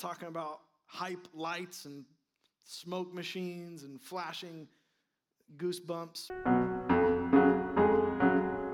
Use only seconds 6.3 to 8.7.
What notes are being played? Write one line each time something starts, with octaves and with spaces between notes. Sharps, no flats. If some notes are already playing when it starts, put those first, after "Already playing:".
Already playing: F#4
B2 F#3
F2
C#3 F#3
F2 G#3 G#4
C#3 F#3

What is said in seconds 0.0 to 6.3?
talking about hype lights and smoke machines and flashing goosebumps